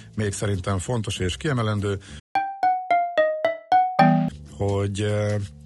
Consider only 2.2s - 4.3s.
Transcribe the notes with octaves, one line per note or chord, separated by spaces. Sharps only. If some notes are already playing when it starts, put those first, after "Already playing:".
G5
F#5
F5
D#5
E5
F#5
E3 G3 B3 G5